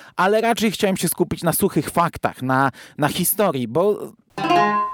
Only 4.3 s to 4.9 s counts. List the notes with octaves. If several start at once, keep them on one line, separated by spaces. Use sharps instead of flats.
G3
E4
F4
G#3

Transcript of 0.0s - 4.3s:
ale raczej chciałem się skupić na suchych faktach, na, na historii, bo